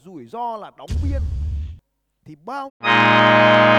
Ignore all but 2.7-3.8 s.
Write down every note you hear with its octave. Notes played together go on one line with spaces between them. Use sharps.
A#2 G#3 D#4 D#6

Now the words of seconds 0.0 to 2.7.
rủi ro là đóng biên, thì bao